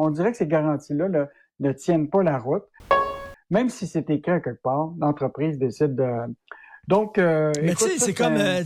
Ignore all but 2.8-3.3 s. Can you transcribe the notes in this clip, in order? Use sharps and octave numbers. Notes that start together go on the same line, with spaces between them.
C#5